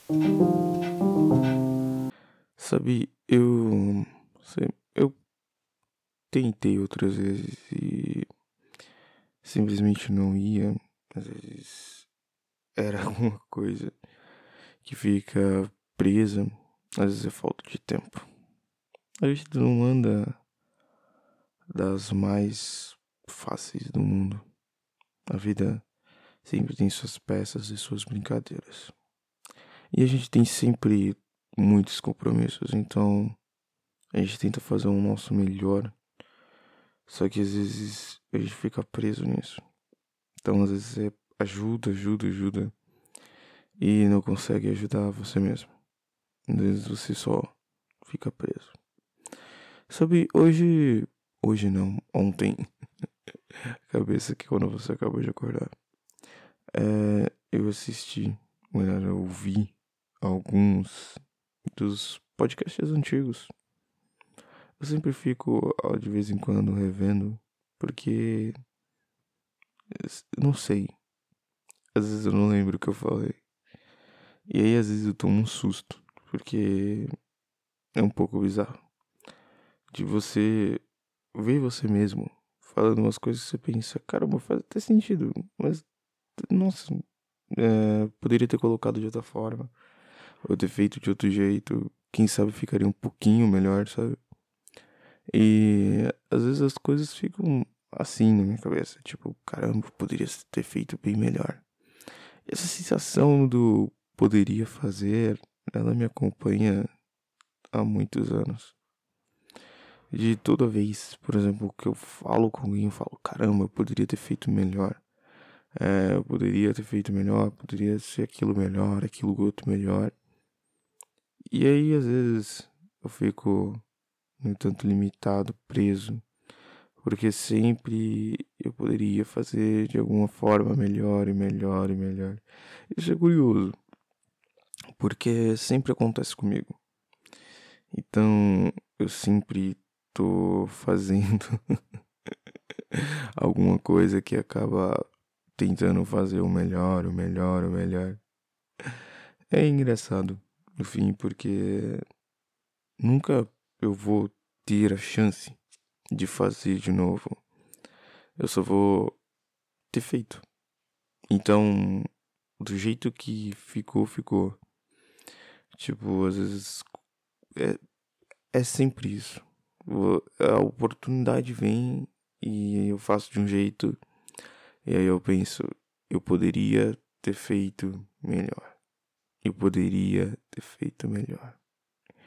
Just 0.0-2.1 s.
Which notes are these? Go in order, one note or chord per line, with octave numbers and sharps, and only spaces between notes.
D#3
G3
F3
G3
D#3
C3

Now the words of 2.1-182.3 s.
Sabe, eu. Eu tentei outras vezes e. Simplesmente não ia. Às vezes. Era alguma coisa que fica presa. Às vezes é falta de tempo. A gente não anda das mais fáceis do mundo. A vida sempre tem suas peças e suas brincadeiras. E a gente tem sempre muitos compromissos, então a gente tenta fazer o nosso melhor. Só que às vezes a gente fica preso nisso. Então às vezes é ajuda, ajuda, ajuda. E não consegue ajudar você mesmo. Às vezes você só fica preso. Sabe, hoje Hoje não, ontem. Cabeça que quando você acabou de acordar. É, eu assisti, melhor, eu ouvi alguns dos podcasts antigos. Eu sempre fico de vez em quando revendo, porque. Não sei. Às vezes eu não lembro o que eu falei. E aí às vezes eu tomo um susto, porque é um pouco bizarro. De você ver você mesmo falando umas coisas que você pensa, caramba, faz até sentido, mas nossa, é, poderia ter colocado de outra forma, ou ter feito de outro jeito, quem sabe ficaria um pouquinho melhor, sabe? E às vezes as coisas ficam assim na minha cabeça, tipo, caramba, poderia ter feito bem melhor. E essa sensação do poderia fazer, ela me acompanha há muitos anos de toda vez, por exemplo, que eu falo com alguém, eu falo, caramba, eu poderia ter feito melhor. É, eu poderia ter feito melhor, poderia ser aquilo melhor, aquilo outro melhor. E aí, às vezes, eu fico no tanto limitado, preso, porque sempre eu poderia fazer de alguma forma melhor e melhor e melhor. Isso é curioso, porque sempre acontece comigo. Então, eu sempre tô fazendo alguma coisa que acaba tentando fazer o melhor, o melhor, o melhor. É engraçado, no fim, porque nunca eu vou ter a chance de fazer de novo. Eu só vou ter feito. Então, do jeito que ficou, ficou. Tipo, às vezes é, é sempre isso a oportunidade vem e eu faço de um jeito e aí eu penso, eu poderia ter feito melhor. Eu poderia ter feito melhor.